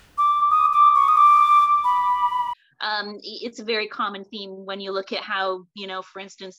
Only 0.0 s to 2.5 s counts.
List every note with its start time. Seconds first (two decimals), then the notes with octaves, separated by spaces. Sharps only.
0.18 D6
0.51 D#6
0.73 D6
0.95 C#6
1.08 D#6
1.17 D6
1.84 B5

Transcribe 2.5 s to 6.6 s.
um, it's a very common theme when you look at how, you know, for instance,